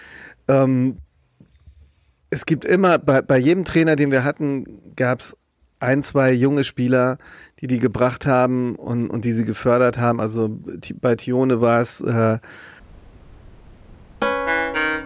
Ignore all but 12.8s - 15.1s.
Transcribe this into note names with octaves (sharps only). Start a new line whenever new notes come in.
C#4 B4
E3
D#3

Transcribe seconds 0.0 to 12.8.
äh, ähm, es gibt immer, bei, bei jedem Trainer, den wir hatten, gab es ein, zwei junge Spieler, die die gebracht haben und, und die sie gefördert haben. Also bei Tione war es äh,